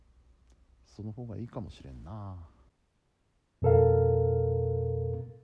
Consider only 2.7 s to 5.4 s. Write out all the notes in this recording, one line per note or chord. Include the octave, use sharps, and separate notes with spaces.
F2 B2 A4 A#4 F5